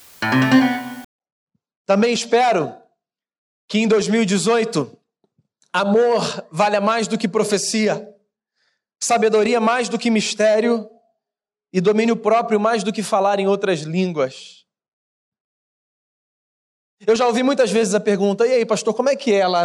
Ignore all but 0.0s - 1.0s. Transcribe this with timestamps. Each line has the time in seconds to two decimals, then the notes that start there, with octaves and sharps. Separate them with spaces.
0.22 A2
0.32 C3
0.42 A3
0.51 C4
0.61 B3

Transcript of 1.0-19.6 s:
Também espero que em 2018 amor valha mais do que profecia, sabedoria mais do que mistério e domínio próprio mais do que falar em outras línguas. Eu já ouvi muitas vezes a pergunta: e aí, pastor, como é que é lá